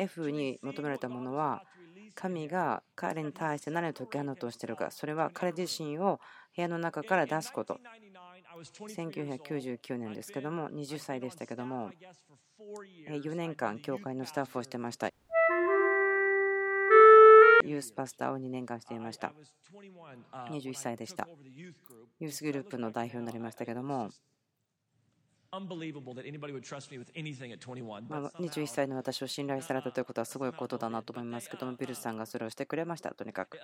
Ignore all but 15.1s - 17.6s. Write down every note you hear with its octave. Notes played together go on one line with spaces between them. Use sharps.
E5
F4
G4
A4
A#4